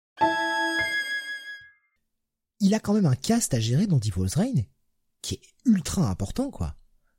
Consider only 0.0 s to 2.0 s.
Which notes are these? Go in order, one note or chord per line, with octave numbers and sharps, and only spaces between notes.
E4 E5 A5 G#6
C7